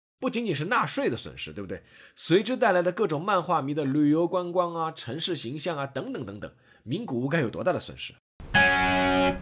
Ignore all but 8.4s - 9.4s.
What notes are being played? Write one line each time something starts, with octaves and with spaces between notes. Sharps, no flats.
F#3 C#4 G#5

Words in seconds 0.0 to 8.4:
不仅仅是纳税的损失，对不对？随之带来的各种漫画迷的旅游观光啊、城市形象啊等等等等，名古屋该有多大的损失？